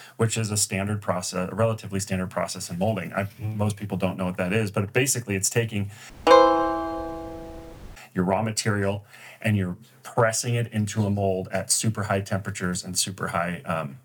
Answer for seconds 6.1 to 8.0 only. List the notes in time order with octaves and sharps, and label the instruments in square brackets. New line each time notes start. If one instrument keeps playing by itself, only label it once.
[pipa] E3 C5